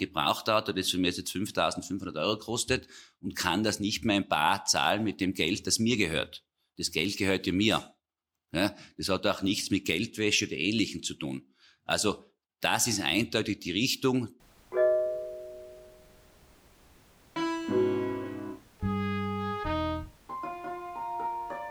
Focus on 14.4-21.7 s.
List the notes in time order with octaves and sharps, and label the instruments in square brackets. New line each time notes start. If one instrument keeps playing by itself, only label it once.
[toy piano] F#4 G#4 B4 D#5
[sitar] E4
[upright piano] G#2 B2 [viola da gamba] C#4
[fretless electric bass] G2 [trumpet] G#4
[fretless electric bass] E1 [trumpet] D#4
[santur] C6
F4
F4
A#5
A#4
D5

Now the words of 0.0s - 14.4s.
Gebrauchtauto, das für mich jetzt 5.500 Euro kostet und kann das nicht mehr in Bar zahlen mit dem Geld, das mir gehört. Das Geld gehört ja mir. Ja, das hat auch nichts mit Geldwäsche oder Ähnlichem zu tun. Also das ist eindeutig die Richtung,